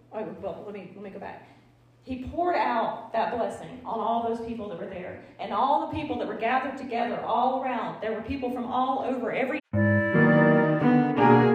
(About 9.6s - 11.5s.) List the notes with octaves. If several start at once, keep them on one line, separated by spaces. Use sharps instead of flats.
G#2 E4 D5
D#3 F#3 A#3 B3
D3 B3
B2 A#3 D4 F#4 G#4 A#4